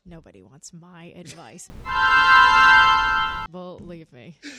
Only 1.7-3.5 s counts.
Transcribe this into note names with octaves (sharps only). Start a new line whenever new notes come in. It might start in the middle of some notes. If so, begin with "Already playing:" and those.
A5 B5 C6 E6 F6 G6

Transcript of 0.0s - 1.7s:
Nobody wants my advice.